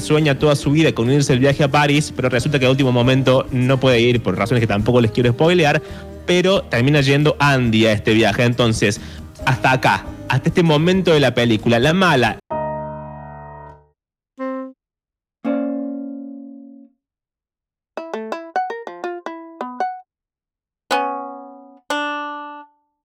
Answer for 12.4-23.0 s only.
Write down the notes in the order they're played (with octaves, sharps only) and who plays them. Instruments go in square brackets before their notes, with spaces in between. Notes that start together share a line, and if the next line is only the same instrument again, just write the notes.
[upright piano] D2 D#5 A#5
[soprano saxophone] C4
[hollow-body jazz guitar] A#3 C#4 C5 D5
[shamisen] E4
A3
E4
F#5
A#4
F3
F4
E4
B3
F#5
[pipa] B3 C#4
D4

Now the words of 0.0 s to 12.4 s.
sueña toda su vida con irse el viaje a París, pero resulta que a último momento no puede ir por razones que tampoco les quiero spoilear, pero termina yendo Andy a este viaje. Entonces, hasta acá, hasta este momento de la película, la mala